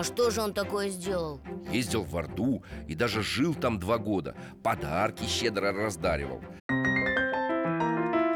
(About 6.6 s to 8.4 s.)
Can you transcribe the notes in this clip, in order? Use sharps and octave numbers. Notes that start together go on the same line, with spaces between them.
C3 A#6
G3 A#6
C7
C4 A6
C4 G6
C4 A5
E4
E3
A#3 A#5
F4
E4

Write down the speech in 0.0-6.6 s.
что же он такое сделал? Ездил в Орду и даже жил там два года. Подарки щедро раздаривал